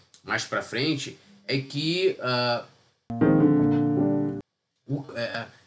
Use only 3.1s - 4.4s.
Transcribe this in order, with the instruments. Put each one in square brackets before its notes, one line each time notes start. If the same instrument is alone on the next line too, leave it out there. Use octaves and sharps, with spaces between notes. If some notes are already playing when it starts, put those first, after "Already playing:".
Already playing: [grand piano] A#2
[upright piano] D#3 [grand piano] F3 G#3 C4
[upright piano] D3
[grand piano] A#2
G3 D4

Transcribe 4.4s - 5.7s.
o, é,